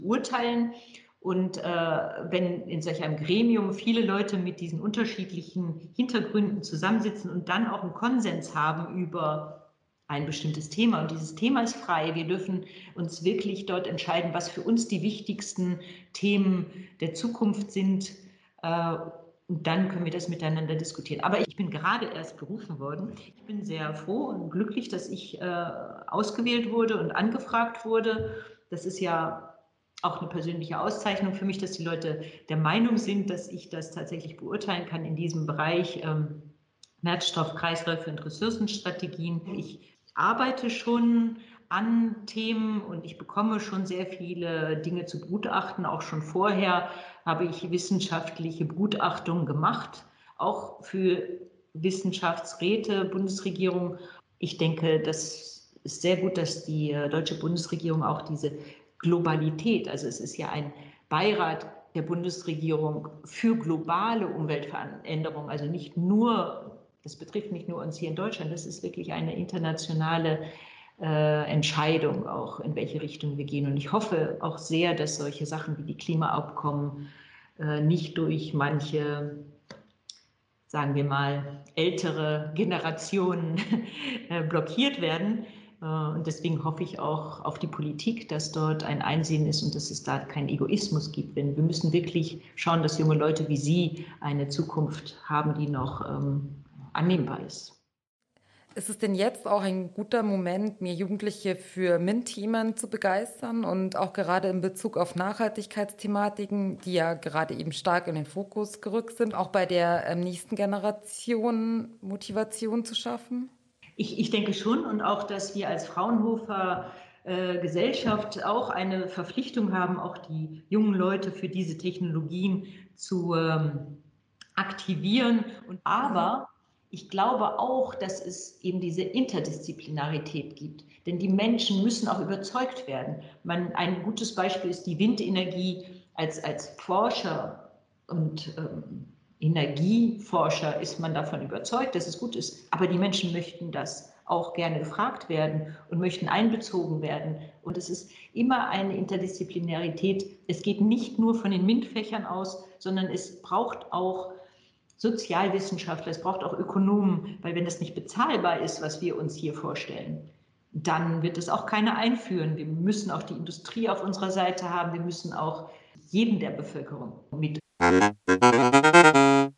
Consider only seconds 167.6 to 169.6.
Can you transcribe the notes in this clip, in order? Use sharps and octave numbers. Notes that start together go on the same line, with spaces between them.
F2
F#2
G#2
F#2
B2
A#2
C#3
B2
C#3
D#3
F3
D#3
C#3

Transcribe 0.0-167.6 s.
beurteilen. Und äh, wenn in solch einem Gremium viele Leute mit diesen unterschiedlichen Hintergründen zusammensitzen und dann auch einen Konsens haben über ein bestimmtes Thema. Und dieses Thema ist frei. Wir dürfen uns wirklich dort entscheiden, was für uns die wichtigsten Themen der Zukunft sind. Äh, und dann können wir das miteinander diskutieren. Aber ich bin gerade erst berufen worden. Ich bin sehr froh und glücklich, dass ich äh, ausgewählt wurde und angefragt wurde. Das ist ja auch eine persönliche Auszeichnung für mich, dass die Leute der Meinung sind, dass ich das tatsächlich beurteilen kann in diesem Bereich ähm, Wertstoffkreisläufe und Ressourcenstrategien. Ich arbeite schon an Themen und ich bekomme schon sehr viele Dinge zu begutachten. Auch schon vorher habe ich wissenschaftliche Begutachtungen gemacht, auch für Wissenschaftsräte, Bundesregierung. Ich denke, das ist sehr gut, dass die äh, deutsche Bundesregierung auch diese Globalität. Also es ist ja ein Beirat der Bundesregierung für globale Umweltveränderung, also nicht nur, das betrifft nicht nur uns hier in Deutschland, das ist wirklich eine internationale äh, Entscheidung auch, in welche Richtung wir gehen. Und ich hoffe auch sehr, dass solche Sachen wie die Klimaabkommen äh, nicht durch manche, sagen wir mal, ältere Generationen äh, blockiert werden, und deswegen hoffe ich auch auf die Politik, dass dort ein Einsehen ist und dass es da keinen Egoismus gibt. Denn wir müssen wirklich schauen, dass junge Leute wie Sie eine Zukunft haben, die noch ähm, annehmbar ist. Ist es denn jetzt auch ein guter Moment, mehr Jugendliche für MINT-Themen zu begeistern und auch gerade in Bezug auf Nachhaltigkeitsthematiken, die ja gerade eben stark in den Fokus gerückt sind, auch bei der ähm, nächsten Generation Motivation zu schaffen? Ich, ich denke schon und auch, dass wir als Fraunhofer äh, Gesellschaft auch eine Verpflichtung haben, auch die jungen Leute für diese Technologien zu ähm, aktivieren. Und aber ich glaube auch, dass es eben diese Interdisziplinarität gibt. Denn die Menschen müssen auch überzeugt werden. Man, ein gutes Beispiel ist die Windenergie als, als Forscher und ähm, Energieforscher ist man davon überzeugt, dass es gut ist. Aber die Menschen möchten das auch gerne gefragt werden und möchten einbezogen werden. Und es ist immer eine Interdisziplinarität. Es geht nicht nur von den MINT-Fächern aus, sondern es braucht auch Sozialwissenschaftler, es braucht auch Ökonomen, weil wenn das nicht bezahlbar ist, was wir uns hier vorstellen, dann wird es auch keiner einführen. Wir müssen auch die Industrie auf unserer Seite haben. Wir müssen auch jeden der Bevölkerung mit